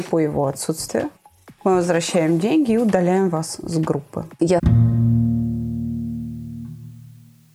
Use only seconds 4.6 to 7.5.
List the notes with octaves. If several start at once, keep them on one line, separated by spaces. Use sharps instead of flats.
D#2 A#2